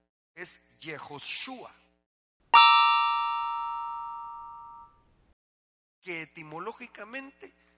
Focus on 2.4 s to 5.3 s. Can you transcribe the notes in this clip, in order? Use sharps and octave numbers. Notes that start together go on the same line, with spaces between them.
A#5 D6 E6